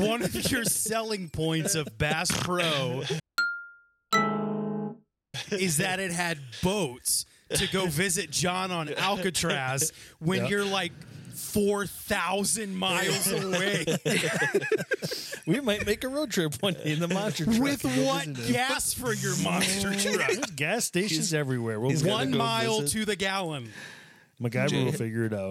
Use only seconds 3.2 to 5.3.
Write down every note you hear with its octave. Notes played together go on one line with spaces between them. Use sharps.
F6
D#2 G#3 A3 E6 B6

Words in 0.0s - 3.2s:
one of your selling points of Bass Pro